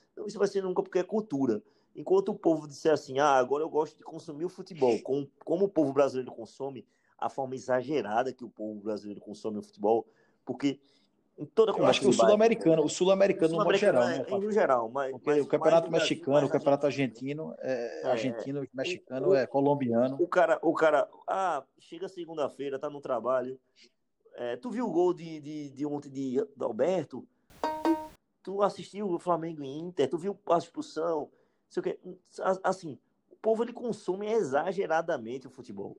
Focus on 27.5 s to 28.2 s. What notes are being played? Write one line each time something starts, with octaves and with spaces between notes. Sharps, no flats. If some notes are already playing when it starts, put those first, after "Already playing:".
D#4
D#4 E4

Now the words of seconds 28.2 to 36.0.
Tu assistiu o Flamengo e Inter? Tu viu a expulsão? Sei o que. Assim, o povo ele consome exageradamente o futebol.